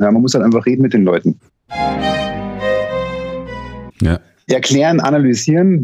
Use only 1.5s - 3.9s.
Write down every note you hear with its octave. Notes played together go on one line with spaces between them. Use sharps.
D2 C3 D#3 G3 C4 F5 G#5
D#5 G5
G#1 G#2 G3 B3
C5 D#5
C2 C3 F3 C5
B1 B2 G#3 B4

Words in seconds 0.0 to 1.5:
Ja, man muss halt einfach reden mit den Leuten.